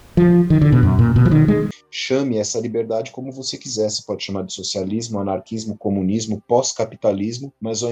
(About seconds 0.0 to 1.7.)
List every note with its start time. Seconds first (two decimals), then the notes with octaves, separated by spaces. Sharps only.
0.17 F3
0.50 D#3
0.62 D3
0.72 B2
0.83 F#2
0.99 A#2
1.16 B2
1.25 F3
1.31 D#3
1.48 G#3